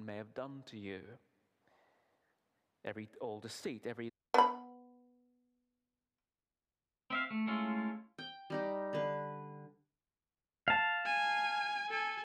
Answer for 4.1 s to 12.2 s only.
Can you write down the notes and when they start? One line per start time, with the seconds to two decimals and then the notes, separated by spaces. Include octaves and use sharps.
4.34 B3 B5
7.10 C4 E5 F5
7.31 A3
7.47 G#3 A3 C#4 E4 F4
8.18 G5
8.50 G3 D#4 G4
8.93 D3 B4
10.68 F5 A5
11.06 G#5
11.89 A4 G#5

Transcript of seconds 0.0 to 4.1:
may have done to you, every all deceit, every